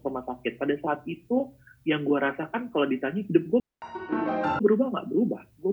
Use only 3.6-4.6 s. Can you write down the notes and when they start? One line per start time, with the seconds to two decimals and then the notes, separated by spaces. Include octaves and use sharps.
3.82 A#5
3.95 F#4
4.09 D#3 F#3 A3
4.26 C5 D#5 G5
4.43 F1 D3 A5 E6 F6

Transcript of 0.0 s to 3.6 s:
rumah sakit pada saat itu yang gue rasakan kalau ditanya hidup gue